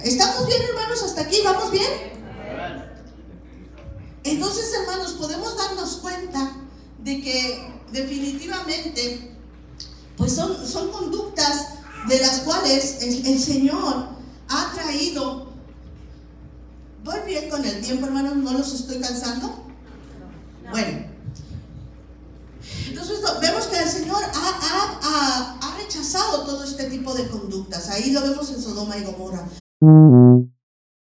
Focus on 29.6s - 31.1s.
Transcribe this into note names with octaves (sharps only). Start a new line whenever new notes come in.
D#3
B2